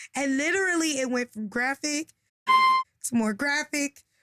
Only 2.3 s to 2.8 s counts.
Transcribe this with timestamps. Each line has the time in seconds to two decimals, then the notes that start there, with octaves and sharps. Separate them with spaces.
2.47 C6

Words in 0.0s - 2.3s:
And literally it went from graphic